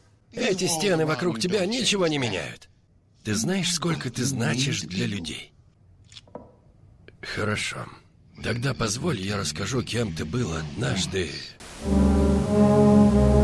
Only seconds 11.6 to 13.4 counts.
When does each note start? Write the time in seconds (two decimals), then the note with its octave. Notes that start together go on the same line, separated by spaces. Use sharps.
11.83 D2 C#3 G3
12.46 F#2 C#3 G#3
13.10 C#2 C3 G#3